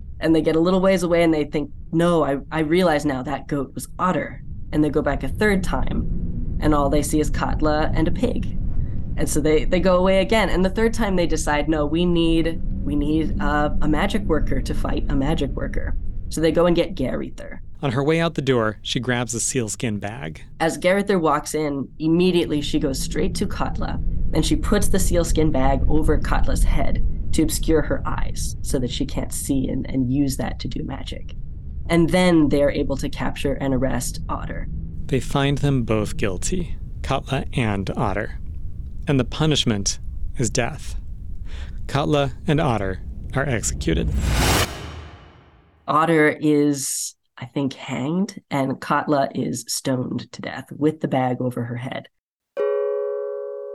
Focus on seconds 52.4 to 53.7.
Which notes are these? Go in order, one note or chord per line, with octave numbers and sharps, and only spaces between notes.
G#4 B4 C#5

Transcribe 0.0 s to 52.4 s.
And they get a little ways away and they think, no, I, I realize now that goat was Otter. And they go back a third time. And all they see is Katla and a pig. And so they, they go away again. And the third time they decide, no, we need we need uh, a magic worker to fight a magic worker. So they go and get Garither. On her way out the door, she grabs a sealskin bag. As Garither walks in, immediately she goes straight to Katla and she puts the sealskin bag over Katla's head to obscure her eyes so that she can't see and, and use that to do magic. And then they are able to capture and arrest Otter. They find them both guilty, Katla and Otter. And the punishment is death. Katla and Otter are executed. Otter is, I think, hanged, and Katla is stoned to death with the bag over her head.